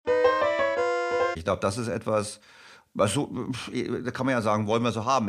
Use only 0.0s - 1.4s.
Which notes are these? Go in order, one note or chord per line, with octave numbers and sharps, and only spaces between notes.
D#4 B4
C5
E4 D5
C#5
F4 B4
B4
C5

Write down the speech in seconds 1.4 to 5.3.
Ich glaube, das ist etwas, was so, da kann man ja sagen, wollen wir so haben.